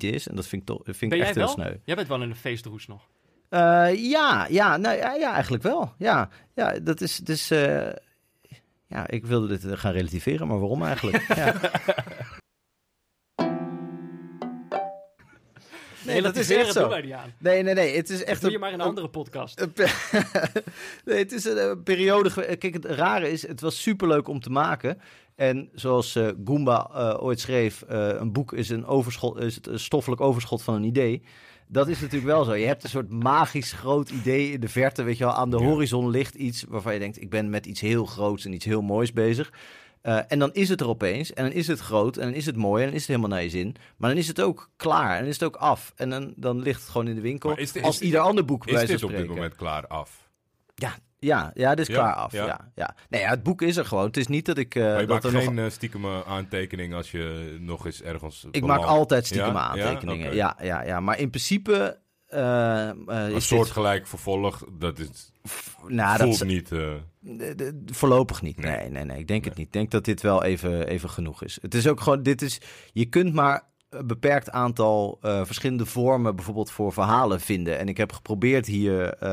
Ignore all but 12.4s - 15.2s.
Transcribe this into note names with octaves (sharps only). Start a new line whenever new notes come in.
E3 F3 B3 C4 E4
B3
D5 E5 G5